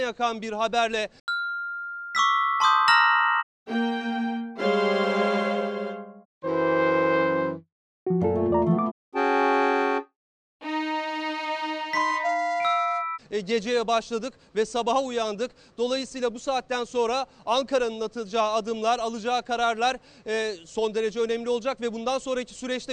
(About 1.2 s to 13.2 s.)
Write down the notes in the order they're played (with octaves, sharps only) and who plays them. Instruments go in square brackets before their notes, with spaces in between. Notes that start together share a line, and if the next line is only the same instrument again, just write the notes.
[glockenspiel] F6
C#6 D6 E6 B6
A5 C6 D6 D#6 G6
A#5 E6 F6 A#6 E7 F#7
[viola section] A#3 G5
G3 G#3 C5 C#5 F5 C6
[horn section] F#2 E3 C5
[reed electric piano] F3 F#4
[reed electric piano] F#2 A4 [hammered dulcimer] A#2
[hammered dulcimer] A3
[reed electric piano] E2 D5 A#5
[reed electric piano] E3 F3 [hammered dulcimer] A3 B3
[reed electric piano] F4 D6
[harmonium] C#4 F#4 G#4 G5 A5
[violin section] D#4
[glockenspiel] B5 B6 [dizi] C6
[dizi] F5
[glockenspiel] E6 D7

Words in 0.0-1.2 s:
yakan bir haberle